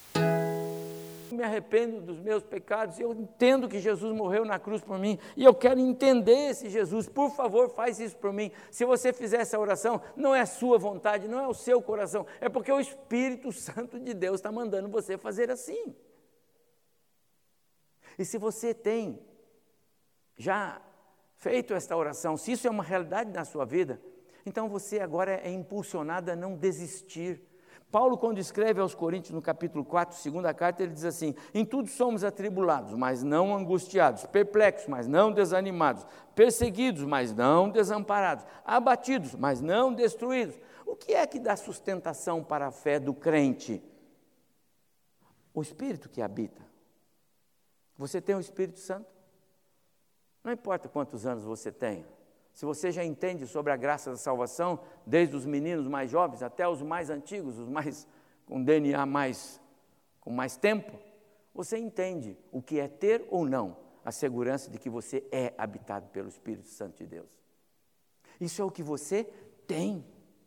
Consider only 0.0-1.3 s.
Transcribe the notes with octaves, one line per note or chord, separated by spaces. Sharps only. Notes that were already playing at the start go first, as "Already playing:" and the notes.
E3 E4 G#4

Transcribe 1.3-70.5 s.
me arrependo dos meus pecados, eu entendo que Jesus morreu na cruz por mim e eu quero entender esse Jesus. Por favor, faz isso por mim. Se você fizer essa oração, não é a sua vontade, não é o seu coração, é porque o Espírito Santo de Deus está mandando você fazer assim. E se você tem já feito esta oração, se isso é uma realidade na sua vida, então você agora é impulsionado a não desistir. Paulo, quando escreve aos Coríntios, no capítulo 4, segunda carta, ele diz assim: Em tudo somos atribulados, mas não angustiados, perplexos, mas não desanimados, perseguidos, mas não desamparados, abatidos, mas não destruídos. O que é que dá sustentação para a fé do crente? O Espírito que habita. Você tem o Espírito Santo? Não importa quantos anos você tenha. Se você já entende sobre a graça da salvação, desde os meninos mais jovens até os mais antigos, os mais com DNA mais com mais tempo, você entende o que é ter ou não a segurança de que você é habitado pelo Espírito Santo de Deus. Isso é o que você tem.